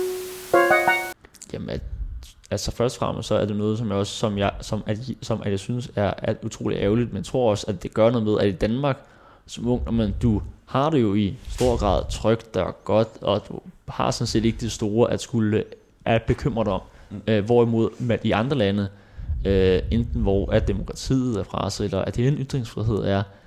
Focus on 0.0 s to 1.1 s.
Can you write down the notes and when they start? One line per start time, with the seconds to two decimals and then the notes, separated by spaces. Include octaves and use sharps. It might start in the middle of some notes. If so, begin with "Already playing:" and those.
Already playing: F#4
0.54 F4 C5 C#5 F5
0.71 D#5 F#5
0.87 F#5 A#5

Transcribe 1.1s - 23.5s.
Jamen, at, altså først og fremmest så er det noget, som jeg også, som jeg, som at, som at jeg synes er, er utroligt ærgerligt, men jeg tror også, at det gør noget med, at i Danmark, som ung, men du har det jo i stor grad trygt og godt, og du har sådan set ikke det store at skulle at bekymre dig om. Mm. Øh, hvorimod med i andre lande, øh, enten hvor at demokratiet er fra sig, eller at en ytringsfrihed er,